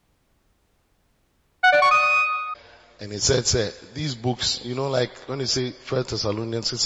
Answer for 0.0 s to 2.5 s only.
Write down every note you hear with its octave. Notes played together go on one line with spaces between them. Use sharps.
F#5
D5
C#6
D#6